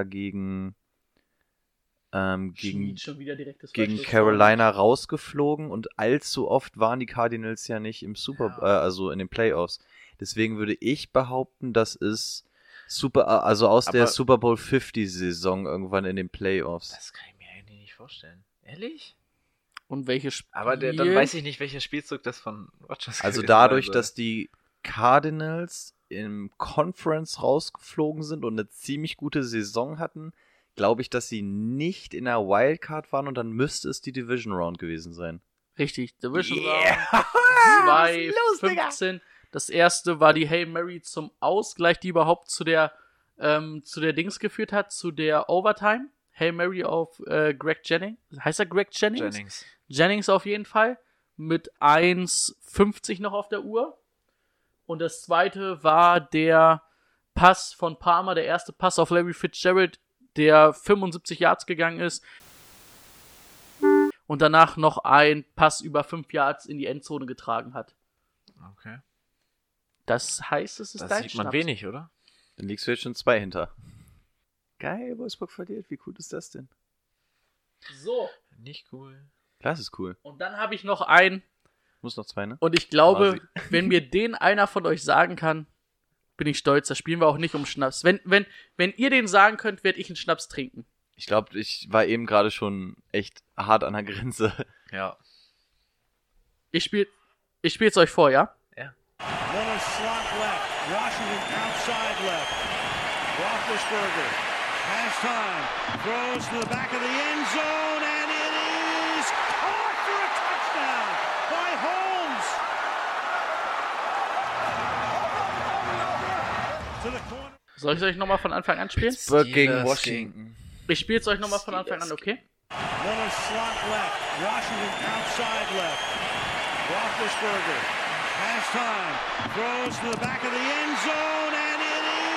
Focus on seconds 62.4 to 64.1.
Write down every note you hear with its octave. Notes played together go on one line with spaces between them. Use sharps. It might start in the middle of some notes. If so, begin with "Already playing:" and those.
D4 G4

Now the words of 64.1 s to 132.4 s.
und danach noch ein Pass über 5 Yards in die Endzone getragen hat. Okay. Das heißt, es ist Das dein sieht man Schnaps. wenig, oder? Dann liegst du jetzt schon zwei hinter. Geil, Wolfsburg verliert. Wie cool ist das denn? So, Nicht cool. Das ist cool. und dann habe ich noch einen Muss noch zwei, ne? und ich glaube, wenn mir den einer von euch sagen kann, bin ich stolz. Da spielen wir auch nicht um Schnaps. Wenn, wenn, wenn ihr den sagen könnt, werde ich einen Schnaps trinken. Ich glaube, ich war eben gerade schon echt hart an der Grenze. Ja. Ich spiele ich spiel's euch vor, ja? Miller slot left. Washington outside left. Roethlisberger has time. Throws to the back of the end zone, and it is caught for a touchdown by Holmes. To the corner. Soll ich euch nochmal von Anfang an spielen? Pittsburgh gegen Washington. Ich spiele es euch nochmal von Anfang an, okay? Miller slot left. Washington outside left. Roethlisberger has time. Throws to the back of the end zone, and it